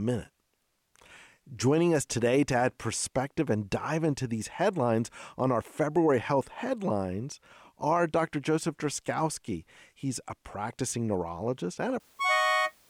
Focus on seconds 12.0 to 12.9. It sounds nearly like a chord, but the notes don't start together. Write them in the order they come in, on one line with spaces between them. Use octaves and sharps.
C#6 F#5 D#5